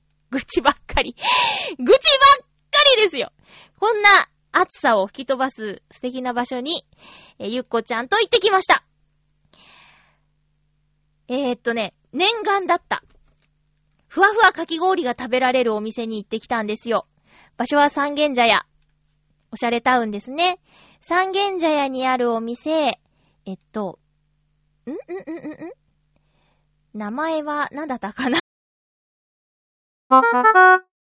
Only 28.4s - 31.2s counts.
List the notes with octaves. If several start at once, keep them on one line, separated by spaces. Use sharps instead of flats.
C4
A#4
B3
A4
F#4